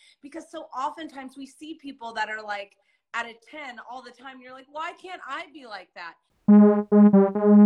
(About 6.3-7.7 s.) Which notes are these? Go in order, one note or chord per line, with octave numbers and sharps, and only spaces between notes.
G#3
G#3
G3
G#3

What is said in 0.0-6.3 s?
because so oftentimes we see people that are like, at a 10 all the time. You're like, why can't I be like that?